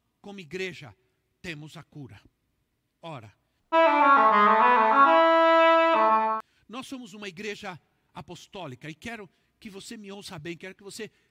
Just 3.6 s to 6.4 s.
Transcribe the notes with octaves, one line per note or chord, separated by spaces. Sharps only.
E4
D4
C#4
A3
G#3
A3
B3
A3
C#4
E4
A3
A3